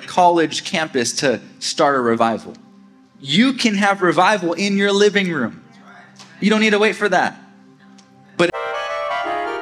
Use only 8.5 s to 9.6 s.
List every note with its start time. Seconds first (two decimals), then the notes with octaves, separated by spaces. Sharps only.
8.53 A#4 C5 D5 E5 G5
8.73 D5 D#5 G#5 C#6 F#6
8.89 D5 E5 C#6
9.10 F5 G5 B5 C#6
9.25 D#4 F4 G#4
9.46 G4 A#4 G5 F6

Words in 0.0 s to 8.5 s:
college campus to start a revival. You can have revival in your living room. You don't need to wait for that. But